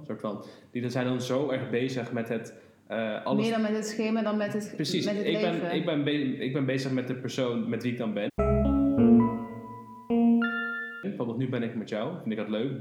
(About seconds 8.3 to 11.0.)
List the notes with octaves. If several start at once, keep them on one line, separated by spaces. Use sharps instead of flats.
C2 G#3 E5
C#4
A#2 A3 A#3
B5
A#3
F6 A6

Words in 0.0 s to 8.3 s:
Een soort van, die dan zijn dan zo erg bezig met het eh, alles Meer dan met het schema dan met het, Precies, met het ik leven. ben, ik, ben be- ik ben bezig met de persoon met wie ik dan ben.